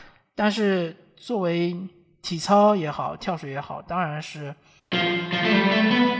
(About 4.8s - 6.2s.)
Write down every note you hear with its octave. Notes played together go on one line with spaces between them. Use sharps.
F3
F3
A3
G3
A3
B3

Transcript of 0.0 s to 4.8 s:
但是作为体操也好，跳水也好，当然是